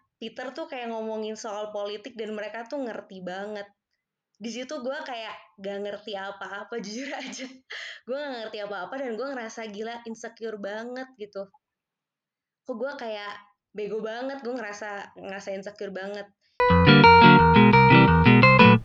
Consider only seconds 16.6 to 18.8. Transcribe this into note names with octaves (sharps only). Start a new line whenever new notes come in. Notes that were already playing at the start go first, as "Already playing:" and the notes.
Already playing: B4
F2
D3 G3 A#3
F2 A#4
D3 F#3 A#3
E2
B2 G#3
C2 A#4
C3 E3 G3
E2
B2 G#3
C2 C5
A#2 F#3 A3 B4